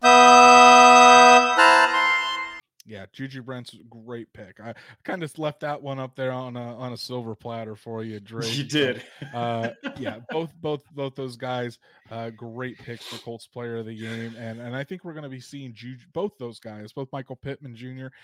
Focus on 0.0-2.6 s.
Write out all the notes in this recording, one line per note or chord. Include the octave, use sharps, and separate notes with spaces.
B3 E5 D#6 G6
E4 C5 A5 A#5 F6 F#6
C6